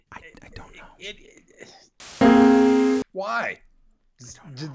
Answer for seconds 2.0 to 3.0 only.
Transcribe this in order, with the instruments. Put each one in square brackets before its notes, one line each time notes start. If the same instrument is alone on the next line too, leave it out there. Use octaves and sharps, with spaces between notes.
[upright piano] A#3 [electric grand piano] C4 G#4